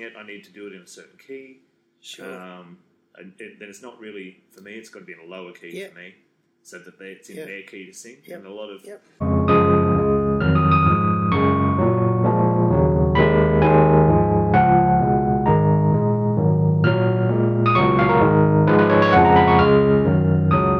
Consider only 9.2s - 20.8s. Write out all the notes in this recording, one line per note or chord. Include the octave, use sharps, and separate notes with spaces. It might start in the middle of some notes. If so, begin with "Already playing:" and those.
Already playing: F2 C#3 G#3 C#6
F#2 C#3 F3 G#3 D#6
C#2 C#3 G#3
F2 D#3 F#3 F6
D#6
D#6
G#2 F3 G#3
F#2 C#3 G#3 C#6
A#2 F#3
A#2 F3 G#3
D#2 C#3 F#3
D#2 D#3 G#3 B5
D#2 D#3 G#3 G#5
G#2 F3 G#3
C#2 C#3 F3 F#5
C#2 B2 G#3
G#2 D#3 G#3 A#5
A#2 G#3
G#2 D#3 F#3
A#2 F#3 F6
A#2 G#3
D#6
C#2 B2 F#3 C#6
F5
A#4
G#2 D#3 G#3
G#2 F3 G#3 B4
B4
C#5
C#5
F2 C#3 F3 G#3 F#5
A#5
B5
C#6
C#2 C#3 G#3 F6
F#2 D#3 F#3
C#2 C#3 F#3 D#6